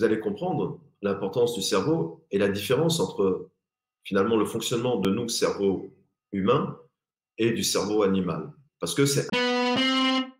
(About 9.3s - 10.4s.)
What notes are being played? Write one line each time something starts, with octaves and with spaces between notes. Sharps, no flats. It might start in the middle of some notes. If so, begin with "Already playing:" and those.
B3
C4